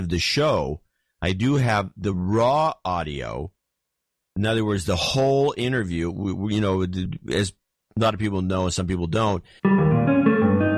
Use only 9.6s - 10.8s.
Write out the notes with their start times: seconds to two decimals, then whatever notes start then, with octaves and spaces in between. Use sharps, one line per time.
9.65 G3
9.78 D#2
9.91 A#2
10.07 C#4
10.26 A3
10.41 G2
10.60 D#4